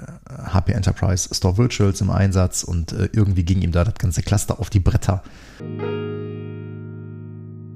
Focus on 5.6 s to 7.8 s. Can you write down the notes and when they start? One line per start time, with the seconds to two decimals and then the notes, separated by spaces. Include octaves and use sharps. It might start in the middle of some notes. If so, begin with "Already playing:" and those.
Already playing: G#2 D#3 A#3 D#4 F#4 G#4 A#4
5.79 G#4
5.83 A#4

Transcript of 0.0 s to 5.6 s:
HP äh, Enterprise Store Virtuals im Einsatz und äh, irgendwie ging ihm da das ganze Cluster auf die Bretter,